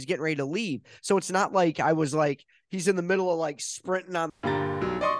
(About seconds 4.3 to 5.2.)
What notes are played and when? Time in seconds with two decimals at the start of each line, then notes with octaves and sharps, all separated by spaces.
4.43 G2 A#2 D3 G4 A#5 A6
4.81 B1 F#3 G3
5.01 D5 D#5 C6 C#6 D#6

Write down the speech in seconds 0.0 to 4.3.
getting ready to leave. So it's not like I was like, he's in the middle of like sprinting on